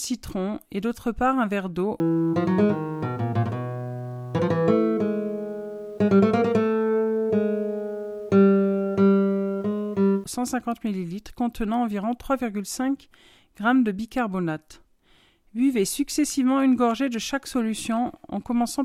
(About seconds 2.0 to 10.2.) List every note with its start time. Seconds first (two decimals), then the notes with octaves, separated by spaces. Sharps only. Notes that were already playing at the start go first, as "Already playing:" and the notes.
Already playing: E3
2.36 F3
2.47 F#3
2.58 G#3
2.69 D#3
3.02 B2
3.19 A#2
3.35 A#2
3.46 A#2
3.52 B2
4.35 E3
4.42 F3
4.50 E3
4.68 A3
5.00 G#3
6.00 G#3
6.11 G3
6.22 A3
6.33 A#3
6.44 A#3
6.55 A3
7.32 G#3
8.32 G3
8.97 G3
9.64 G#3
9.97 G3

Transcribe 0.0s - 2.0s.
citron et d'autre part un verre d'eau